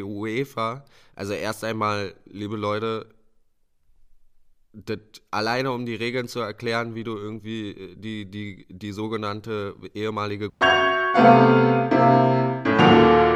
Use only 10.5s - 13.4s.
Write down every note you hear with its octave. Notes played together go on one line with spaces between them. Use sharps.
F#4 E5 C#6 G6 G#6 F7
C3 A3 B3 F5 F#5
C3 A#3 E4
A2 C#4
D#2 A#2 F#4 A4 F7